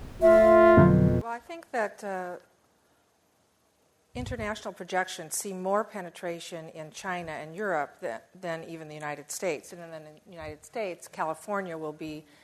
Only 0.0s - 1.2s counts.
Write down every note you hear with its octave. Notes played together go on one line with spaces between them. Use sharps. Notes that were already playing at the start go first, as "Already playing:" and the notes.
A3 F4 E5
F2 B2 D3 F#3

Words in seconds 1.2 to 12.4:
Well, I think that uh, international projections see more penetration in China and Europe than, than even the United States. And then in the United States, California will be